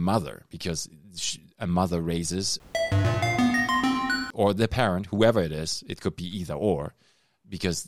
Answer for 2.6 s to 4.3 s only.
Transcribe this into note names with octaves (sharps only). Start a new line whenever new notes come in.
E5
G2
A#2
F5
B3
A#6
C6
C4
F#6